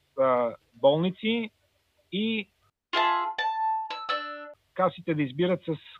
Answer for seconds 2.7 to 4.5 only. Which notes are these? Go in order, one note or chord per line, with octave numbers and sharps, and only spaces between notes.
F4 G#4 E5 A5
A5
E6
D4 E6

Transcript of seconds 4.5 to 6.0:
касите да избират с